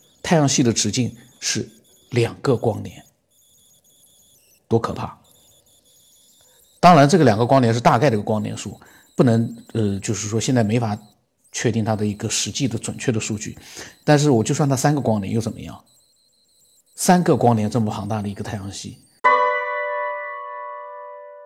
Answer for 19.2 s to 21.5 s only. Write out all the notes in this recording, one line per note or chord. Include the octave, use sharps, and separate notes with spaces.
B4 D5 B5 C#6